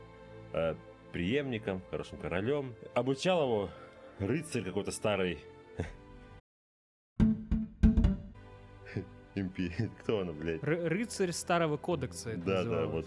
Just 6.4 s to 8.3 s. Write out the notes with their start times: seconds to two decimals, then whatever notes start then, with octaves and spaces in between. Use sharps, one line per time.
7.20 A3
7.51 A3
7.83 A3
7.97 A3
8.04 G3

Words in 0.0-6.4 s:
э, преемником, хорошим королем. Обучал его рыцарь какой-то старый